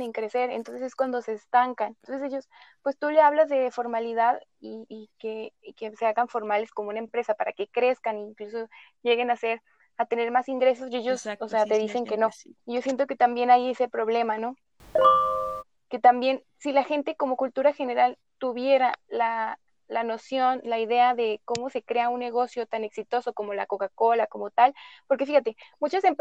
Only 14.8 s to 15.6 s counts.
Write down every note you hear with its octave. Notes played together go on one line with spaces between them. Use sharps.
C5 D#5 C6 D6